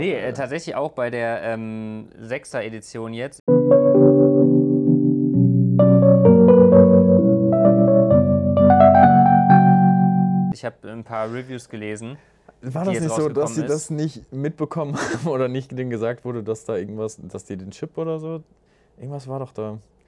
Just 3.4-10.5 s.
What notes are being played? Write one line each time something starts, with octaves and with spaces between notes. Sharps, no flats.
C#3 E3 B3 D4 B4
C#5
C#3 E3 B3 D4 G4
C#3 E3 B3 D4
C#3 E3 B3 D4
B2 F#3 C#4
B2 F#3 C#4 D5
C#5
G2 F#3 A#3 A#4
B4
G2 F#3 A#3 C#5
B2 G3 C#4 E4
E5
B2 G3 C#4 E4 D5
C#5
F#2 C#3 G3 B3 D5
F#2 C#3 G3 B3 D5
F#5
E5
G5
C#3 F#3 A#3 F#5
G5
C#3 F#3 G5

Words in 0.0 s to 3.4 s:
Nee, äh, tatsächlich auch bei der ähm, 6er-Edition jetzt.